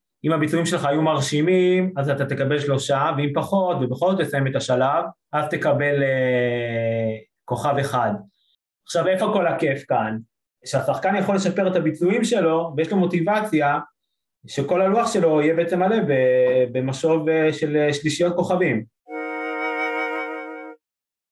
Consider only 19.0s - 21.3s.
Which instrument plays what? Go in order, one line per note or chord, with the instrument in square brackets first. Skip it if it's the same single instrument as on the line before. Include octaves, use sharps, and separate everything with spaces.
[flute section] D#4 A#4 C5 F#5